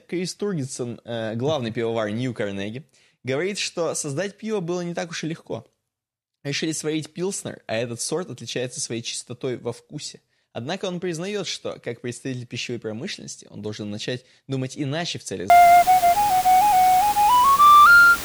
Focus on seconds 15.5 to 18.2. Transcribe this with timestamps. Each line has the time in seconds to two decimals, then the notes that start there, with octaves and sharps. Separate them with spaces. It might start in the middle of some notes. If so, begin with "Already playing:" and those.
Already playing: F5
15.87 F#5
16.01 F5
16.16 G#5
16.30 F#5
16.44 F#5
16.61 G#5
16.73 F#5
17.01 G#5
17.15 G#5
17.29 B5
17.44 C#6
17.58 D6
17.86 F6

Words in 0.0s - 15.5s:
Крис Тургисон, э, главный пивовар Нью Карнеги, говорит, что создать пиво было не так уж и легко. Решили сварить пилснер, а этот сорт отличается своей чистотой во вкусе. Однако он признает, что, как представитель пищевой промышленности, он должен начать думать иначе в целях